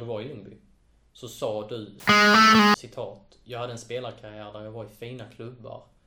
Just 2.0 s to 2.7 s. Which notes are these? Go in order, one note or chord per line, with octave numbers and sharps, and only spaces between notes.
G#3
A3
A3
G#3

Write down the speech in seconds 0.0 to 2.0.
var i Ljungby, så sa du